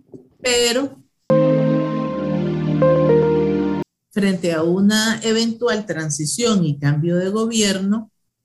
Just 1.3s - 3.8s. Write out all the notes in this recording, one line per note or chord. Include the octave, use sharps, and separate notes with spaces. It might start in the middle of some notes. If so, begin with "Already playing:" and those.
Already playing: D#3 A3 C4 D#4 C5
D#2 D#3 G3 D4 F4
C5
C5
A#4
A#4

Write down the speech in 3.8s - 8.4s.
frente a una eventual transición y cambio de gobierno,